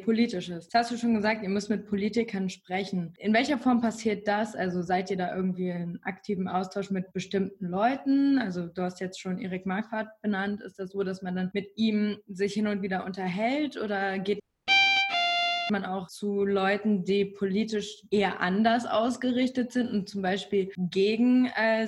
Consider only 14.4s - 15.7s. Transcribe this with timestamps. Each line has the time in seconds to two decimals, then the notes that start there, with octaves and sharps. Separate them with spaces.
14.68 G5
15.10 F5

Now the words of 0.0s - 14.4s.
politisches. Das hast du schon gesagt, ihr müsst mit Politikern sprechen. In welcher Form passiert das? Also seid ihr da irgendwie in aktivem Austausch mit bestimmten Leuten? Also du hast jetzt schon Erik Marquardt benannt. Ist das so, dass man dann mit ihm sich hin und wieder unterhält oder geht